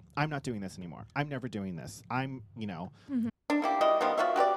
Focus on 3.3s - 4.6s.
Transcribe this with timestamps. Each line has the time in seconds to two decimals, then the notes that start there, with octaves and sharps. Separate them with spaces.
3.50 D4
3.62 A#3 E4 G4
3.81 G3 E4 F#4 D#5
4.01 D#3 F3 G3 B3
4.18 F4 F#4 C#5 E5
4.36 F#4 G4 B4 D5